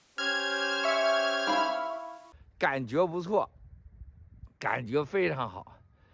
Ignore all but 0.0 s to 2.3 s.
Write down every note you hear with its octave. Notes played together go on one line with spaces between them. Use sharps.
C#4 G4 C5 F6 G#6
E5 C#6
E4 F5 B5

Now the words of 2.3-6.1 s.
感觉不错，感觉非常好。